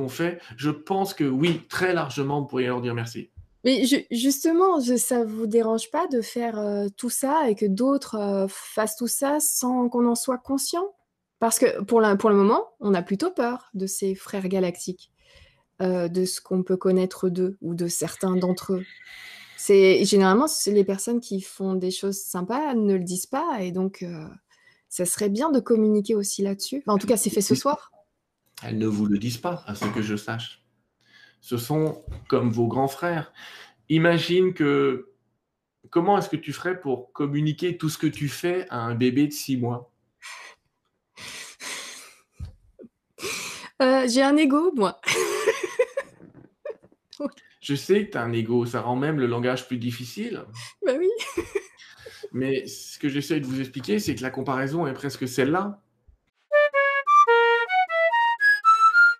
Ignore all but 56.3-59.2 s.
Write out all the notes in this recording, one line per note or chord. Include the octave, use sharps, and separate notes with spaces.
D5
C#5
D6
A#4
F#5
E5
A#5
G#6
E6
F6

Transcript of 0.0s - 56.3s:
ont fait, je pense que oui, très largement, vous pourriez leur dire merci. Mais justement, ça vous dérange pas de faire euh, tout ça et que d'autres euh, fassent tout ça sans qu'on en soit conscient? Parce que pour, le moment, on a plutôt peur de ces frères galactiques, euh, de ce qu'on peut connaître d'eux ou de certains d'entre eux. C'est généralement les personnes qui font des choses sympas ne le disent pas et donc ça serait bien de communiquer aussi là-dessus. en tout cas, c'est fait ce soir. Elles ne vous le disent pas, à ce que je sache ce sont comme vos grands frères. Imagine que comment est-ce que tu ferais pour communiquer tout ce que tu fais à un bébé de six mois? Euh, J'ai un ego, moi. Je sais que tu as un ego, ça rend même le langage plus difficile. Bah oui. Mais ce que j'essaie de vous expliquer, c'est que la comparaison est presque celle-là.